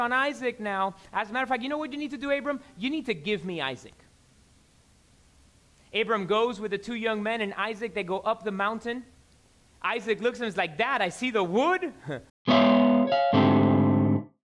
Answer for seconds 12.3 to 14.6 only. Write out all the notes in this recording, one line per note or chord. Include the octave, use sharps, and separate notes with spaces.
G#3 B3 F4 C#5 E5 F5
C#5 F5
G#2 D3 A3 C4 G4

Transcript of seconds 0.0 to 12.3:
on Isaac now. As a matter of fact, you know what you need to do, Abram? You need to give me Isaac. Abram goes with the two young men and Isaac. They go up the mountain. Isaac looks and is like, Dad, I see the wood.